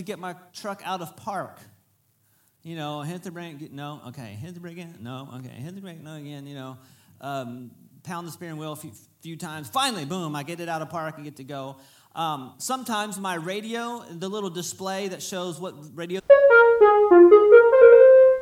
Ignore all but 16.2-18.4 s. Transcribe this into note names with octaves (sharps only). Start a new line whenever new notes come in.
C#5
A#4
G#4
F4
G#4
A#4
C5
A#4
C5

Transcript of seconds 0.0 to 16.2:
get my truck out of park. You know, hit the brake, no, okay, hit the brake again, no, okay, hit the brake, no, again, you know, um, pound the steering wheel a few, few times. Finally, boom, I get it out of park and get to go. Um, sometimes my radio, the little display that shows what radio